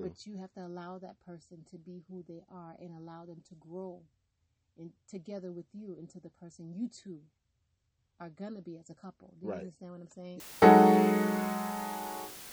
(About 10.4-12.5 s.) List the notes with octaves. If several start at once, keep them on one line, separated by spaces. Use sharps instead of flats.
F#3 G#3 D#4 F#4 G#4 A4